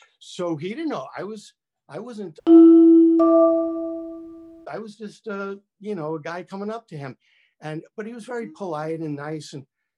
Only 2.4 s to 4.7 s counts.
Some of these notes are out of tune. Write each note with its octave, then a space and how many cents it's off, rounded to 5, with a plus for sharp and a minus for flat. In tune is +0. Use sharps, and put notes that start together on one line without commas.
E4 +0 F5 -40
E5 +0 D6 +5